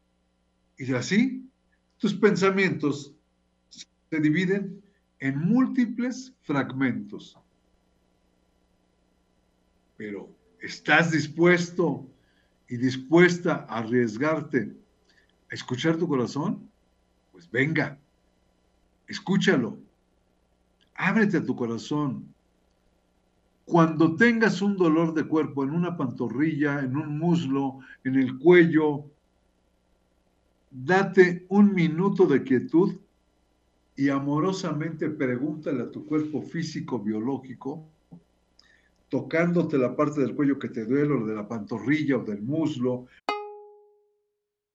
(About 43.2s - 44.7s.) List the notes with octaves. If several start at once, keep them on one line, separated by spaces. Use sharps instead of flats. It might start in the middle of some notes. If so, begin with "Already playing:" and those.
G#4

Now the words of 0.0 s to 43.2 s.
Y así, tus pensamientos se dividen en múltiples fragmentos pero ¿estás dispuesto y dispuesta a arriesgarte a escuchar tu corazón? Pues venga, escúchalo, ábrete a tu corazón. Cuando tengas un dolor de cuerpo en una pantorrilla, en un muslo, en el cuello, date un minuto de quietud y amorosamente pregúntale a tu cuerpo físico biológico tocándote la parte del cuello que te duele, o de la pantorrilla, o del muslo,